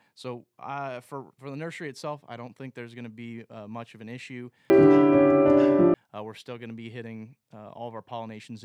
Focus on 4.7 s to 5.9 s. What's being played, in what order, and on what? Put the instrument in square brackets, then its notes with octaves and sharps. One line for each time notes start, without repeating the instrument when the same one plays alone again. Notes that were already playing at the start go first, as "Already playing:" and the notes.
Already playing: [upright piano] C#4 [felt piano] E4 G4
[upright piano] D3
C#4
D4
F3